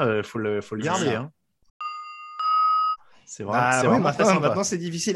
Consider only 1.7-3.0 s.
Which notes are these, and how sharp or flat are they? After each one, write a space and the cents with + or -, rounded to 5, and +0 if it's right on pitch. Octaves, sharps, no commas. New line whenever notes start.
D#6 -20
D#6 +30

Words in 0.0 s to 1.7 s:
euh, faut le, faut le C'est garder. Hein.